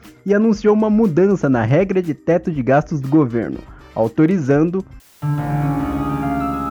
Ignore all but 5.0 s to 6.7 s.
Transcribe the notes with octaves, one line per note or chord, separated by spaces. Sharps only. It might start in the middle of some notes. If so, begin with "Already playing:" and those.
D3
A1
G4
C#4
C#2
G#4
G4
F5
E6
G#4